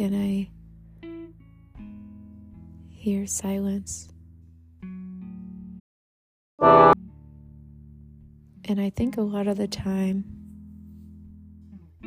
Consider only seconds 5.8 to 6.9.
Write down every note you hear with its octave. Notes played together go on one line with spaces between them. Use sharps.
E2 C3 E3 D4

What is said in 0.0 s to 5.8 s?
and I hear silence.